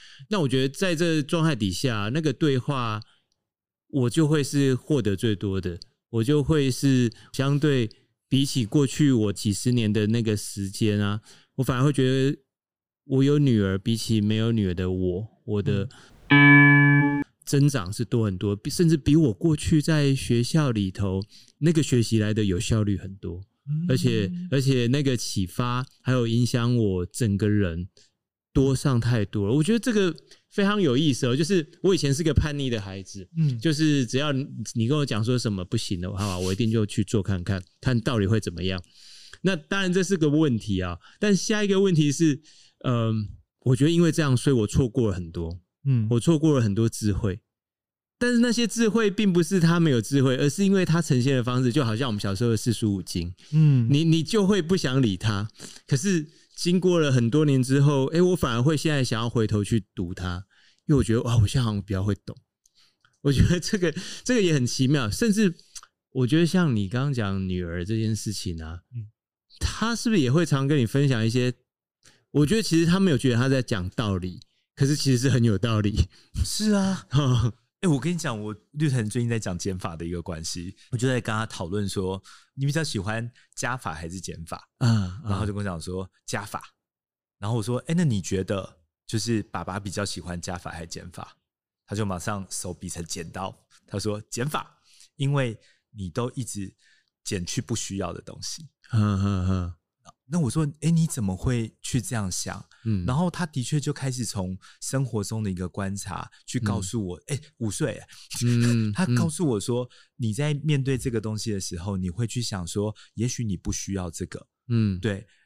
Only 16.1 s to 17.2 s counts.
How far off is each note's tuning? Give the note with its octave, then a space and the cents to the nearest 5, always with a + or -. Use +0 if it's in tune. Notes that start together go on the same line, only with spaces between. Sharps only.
D3 -45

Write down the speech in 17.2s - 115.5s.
增长是多很多，甚至比我过去在学校里头那个学习来的有效率很多，而且而且那个启发还有影响我整个人多上太多了。我觉得这个非常有意思哦。就是我以前是个叛逆的孩子，嗯，就是只要你跟我讲说什么不行的话，我一定就去做看看，看到底会怎么样。那当然这是个问题啊。但下一个问题是，嗯、呃，我觉得因为这样，所以我错过了很多，嗯，我错过了很多智慧。但是那些智慧并不是他没有智慧，而是因为他呈现的方式就好像我们小时候的四书五经，嗯，你你就会不想理他。可是经过了很多年之后，哎，我反而会现在想要回头去读它，因为我觉得哇，我现在好像比较会懂。我觉得这个这个也很奇妙，甚至我觉得像你刚刚讲女儿这件事情啊，嗯，他是不是也会常跟你分享一些？我觉得其实他没有觉得他在讲道理，可是其实是很有道理。是啊。哎、欸，我跟你讲，我绿藤最近在讲减法的一个关系，我就在跟他讨论说，你比较喜欢加法还是减法？嗯，然后就跟我讲说加法，然后我说，哎、欸，那你觉得就是爸爸比较喜欢加法还是减法？他就马上手比成剪刀，他说减法，因为你都一直减去不需要的东西。嗯嗯嗯。那我说，哎，你怎么会去这样想？嗯，然后他的确就开始从生活中的一个观察去告诉我，哎、嗯，五岁，嗯， 他告诉我说，你在面对这个东西的时候，你会去想说，也许你不需要这个，嗯，对，